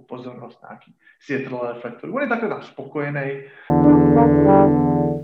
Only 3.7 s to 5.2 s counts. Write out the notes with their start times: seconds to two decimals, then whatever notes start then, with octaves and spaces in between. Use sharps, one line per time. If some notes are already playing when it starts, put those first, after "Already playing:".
Already playing: E2 D3
3.85 D4
4.15 A#3
4.46 G3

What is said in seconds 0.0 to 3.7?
pozornost, nějaký světlé reflektor. On je takhle tam spokojený,